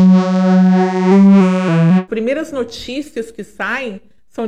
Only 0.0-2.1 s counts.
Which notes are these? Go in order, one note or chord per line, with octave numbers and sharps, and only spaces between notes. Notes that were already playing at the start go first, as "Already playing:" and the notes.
Already playing: F#3
G3
F#3
E3
F#3